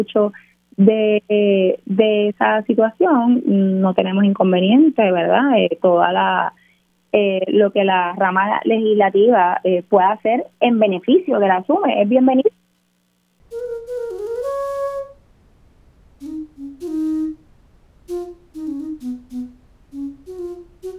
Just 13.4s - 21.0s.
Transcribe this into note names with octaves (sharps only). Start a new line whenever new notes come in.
A#4
B4
A#4
B4
A#4
F#4
G#4
A#4
B4
C#5
C#4
D#4
C#4
F4
D#4
F4
D#4
C#4
D#4
B3
B3
C#4
F#4
F4
F#4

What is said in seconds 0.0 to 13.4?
escucho de, de esa situación, no tenemos inconveniente, ¿verdad? Eh, toda la eh, lo que la rama legislativa eh, pueda hacer en beneficio de la SUME. Es bienvenido.